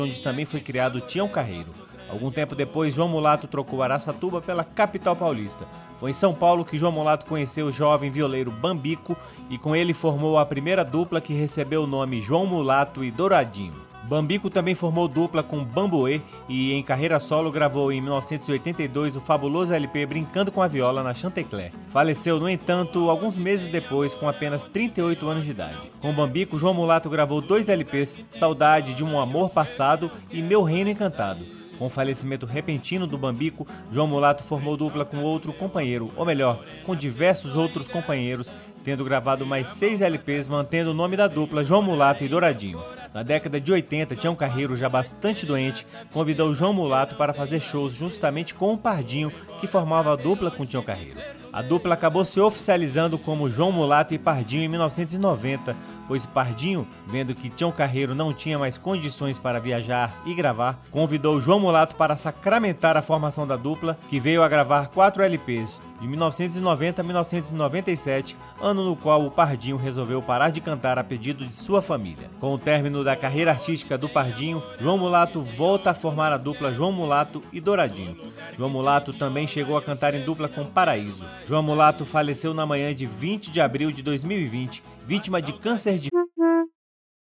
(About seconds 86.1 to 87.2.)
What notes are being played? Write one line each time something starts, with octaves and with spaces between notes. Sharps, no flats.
F4
E4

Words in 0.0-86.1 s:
onde também foi criado Tião Carreiro. Algum tempo depois, João Mulato trocou Araçatuba pela capital paulista. Foi em São Paulo que João Mulato conheceu o jovem violeiro Bambico e com ele formou a primeira dupla que recebeu o nome João Mulato e Douradinho. Bambico também formou dupla com Bamboê e em carreira solo gravou em 1982 o fabuloso LP Brincando com a Viola na Chantecler. Faleceu, no entanto, alguns meses depois com apenas 38 anos de idade. Com Bambico, João Mulato gravou dois LPs, Saudade de um Amor Passado e Meu Reino Encantado. Com o falecimento repentino do Bambico, João Mulato formou dupla com outro companheiro, ou melhor, com diversos outros companheiros, tendo gravado mais seis LPs mantendo o nome da dupla João Mulato e Douradinho. Na década de 80, Tião Carreiro, já bastante doente, convidou João Mulato para fazer shows justamente com o Pardinho, que formava a dupla com Tião Carreiro. A dupla acabou se oficializando como João Mulato e Pardinho em 1990, pois Pardinho, vendo que Tião Carreiro não tinha mais condições para viajar e gravar, convidou João Mulato para sacramentar a formação da dupla, que veio a gravar quatro LPs, de 1990 a 1997, ano no qual o Pardinho resolveu parar de cantar a pedido de sua família. Com o término da carreira artística do Pardinho, João Mulato volta a formar a dupla João Mulato e Douradinho. João Mulato também chegou a cantar em dupla com Paraíso. João Mulato faleceu na manhã de 20 de abril de 2020, vítima de câncer de